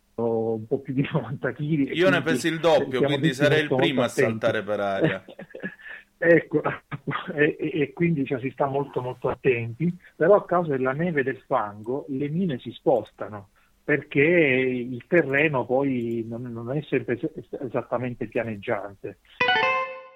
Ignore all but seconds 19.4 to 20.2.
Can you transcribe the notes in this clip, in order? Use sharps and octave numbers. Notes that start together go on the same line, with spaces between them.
B4
F#5
A4
C5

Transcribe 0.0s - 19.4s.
un po' più di 90 kg. Io ne peso il doppio, quindi sarei il primo a saltare per aria. ecco, e, e, quindi cioè, si sta molto molto attenti, però a causa della neve e del fango le mine si spostano perché il terreno poi non, non è sempre esattamente pianeggiante